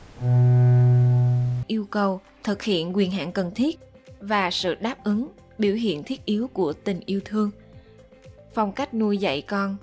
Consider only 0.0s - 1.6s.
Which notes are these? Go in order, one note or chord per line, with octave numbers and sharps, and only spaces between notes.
B2